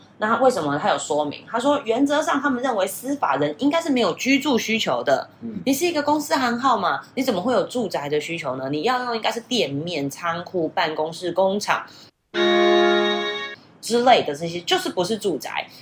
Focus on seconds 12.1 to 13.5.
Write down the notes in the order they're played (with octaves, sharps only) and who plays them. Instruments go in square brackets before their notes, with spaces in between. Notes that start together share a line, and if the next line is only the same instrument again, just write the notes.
[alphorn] G#3 [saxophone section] F4 [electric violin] C#5 A#6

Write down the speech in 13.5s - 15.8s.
之类的这些，就是不是住宅。